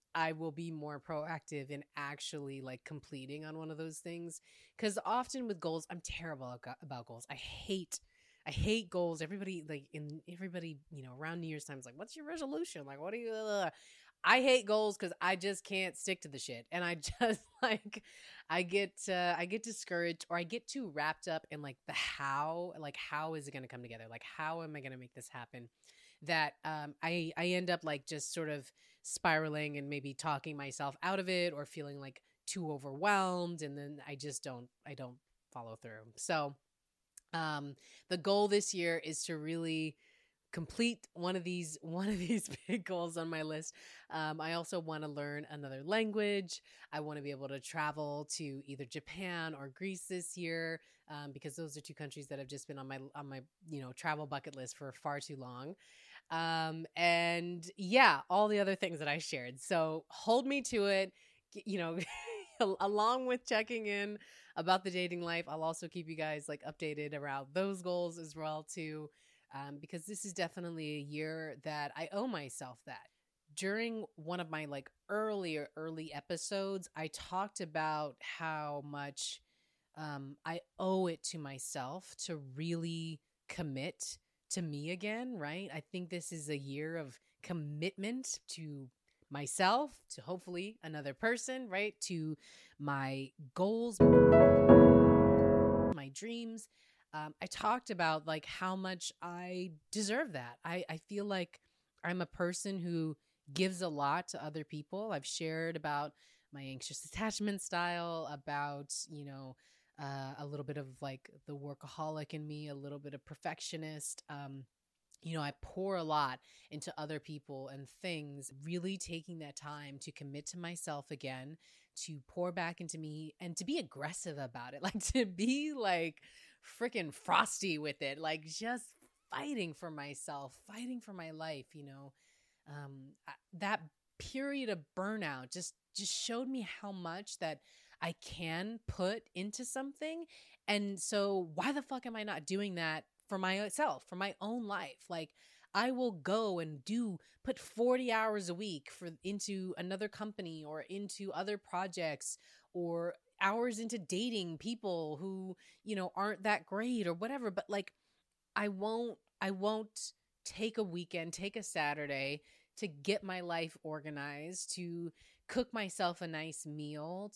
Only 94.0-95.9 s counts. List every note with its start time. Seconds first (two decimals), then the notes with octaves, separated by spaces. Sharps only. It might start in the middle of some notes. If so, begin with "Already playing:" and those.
Already playing: F#1 E2 E3 G#3 C#5
94.13 B4
94.32 E5
94.40 C#5
94.69 F#1 E2 E3 G#3 C#5